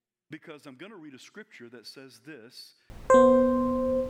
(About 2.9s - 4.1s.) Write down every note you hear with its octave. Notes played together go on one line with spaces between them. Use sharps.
B3 C5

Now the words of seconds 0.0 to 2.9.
Because i'm going to read a scripture that says this.